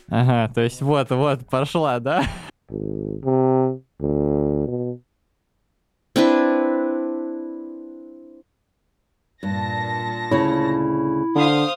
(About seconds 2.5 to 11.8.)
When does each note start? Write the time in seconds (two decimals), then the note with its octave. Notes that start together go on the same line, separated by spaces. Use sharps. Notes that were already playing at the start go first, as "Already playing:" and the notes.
2.70 G#1
3.24 C3
4.01 D2
4.68 B2
6.16 C4 D4 E4 B4
9.43 G2 A#2 A5 A#6
10.31 D2 C#3 E4 C#5
11.35 D3 C5 F5 D#6